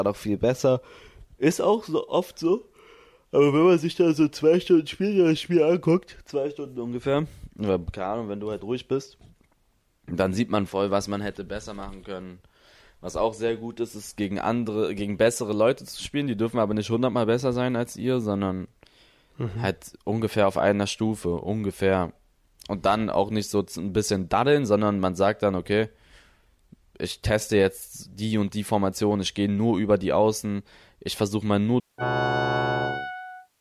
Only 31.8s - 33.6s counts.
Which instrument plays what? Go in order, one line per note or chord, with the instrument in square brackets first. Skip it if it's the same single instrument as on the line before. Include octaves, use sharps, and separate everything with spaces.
[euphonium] C#2 [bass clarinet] B2 [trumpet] F#5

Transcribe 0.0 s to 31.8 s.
doch viel besser. Ist auch so oft so. Aber wenn man sich da so zwei Stunden Spiel, das Spiel anguckt, zwei Stunden ungefähr, oder keine Ahnung, wenn du halt ruhig bist, dann sieht man voll, was man hätte besser machen können was auch sehr gut ist, ist gegen andere, gegen bessere Leute zu spielen. Die dürfen aber nicht hundertmal besser sein als ihr, sondern mhm. halt ungefähr auf einer Stufe, ungefähr. Und dann auch nicht so ein bisschen daddeln, sondern man sagt dann, okay, ich teste jetzt die und die Formation, ich gehe nur über die Außen, ich versuche mal nur